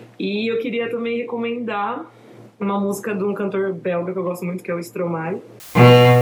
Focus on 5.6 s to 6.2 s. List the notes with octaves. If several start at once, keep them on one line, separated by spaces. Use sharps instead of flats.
B2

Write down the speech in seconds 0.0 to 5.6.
E eu queria também recomendar uma música de um cantor belga que eu gosto muito, que é o Stromae,